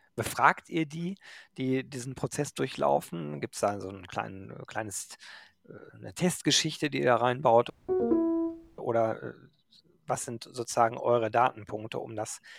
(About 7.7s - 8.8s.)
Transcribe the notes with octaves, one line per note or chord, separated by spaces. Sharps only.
F#4
A#3
E4